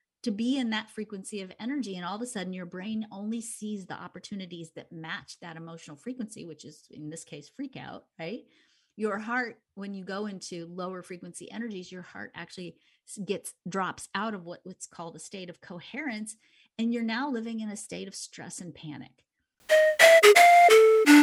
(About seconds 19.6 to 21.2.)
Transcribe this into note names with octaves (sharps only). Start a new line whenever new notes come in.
D#5
E5
G#4
F5
A4
D4